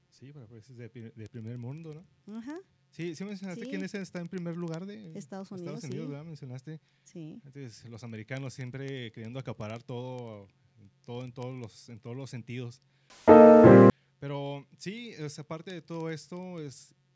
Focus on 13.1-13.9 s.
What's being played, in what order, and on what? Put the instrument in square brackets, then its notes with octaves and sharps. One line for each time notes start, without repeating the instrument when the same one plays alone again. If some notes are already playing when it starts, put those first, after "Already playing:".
[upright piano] A#3 D#4 A4 D#5
A#2 G3 C4 G4